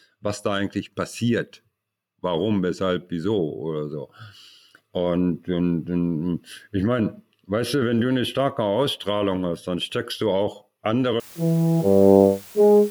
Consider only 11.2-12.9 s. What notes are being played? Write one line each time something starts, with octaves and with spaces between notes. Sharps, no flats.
E3
G2
G#3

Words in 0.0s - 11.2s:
was da eigentlich passiert. Warum, weshalb, wieso oder so. Und, und, und ich meine, Weißt du, wenn du eine starke Ausstrahlung hast, dann steckst du auch andere